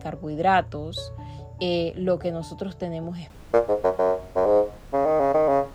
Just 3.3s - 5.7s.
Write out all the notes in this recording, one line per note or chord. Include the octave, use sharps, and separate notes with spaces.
A#2
G#2
F#2
F#2
F#2
G#2
C#3
D#3
C#3
D#3
C#3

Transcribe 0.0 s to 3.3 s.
carbohidratos, eh, lo que nosotros tenemos es